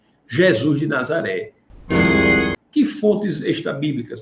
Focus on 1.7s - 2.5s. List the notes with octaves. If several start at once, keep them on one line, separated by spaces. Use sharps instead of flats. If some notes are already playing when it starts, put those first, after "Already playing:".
C2 F2 D#3 G#3 D4 G#4 F#5 C6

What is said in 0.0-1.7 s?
Jesus de Nazaré.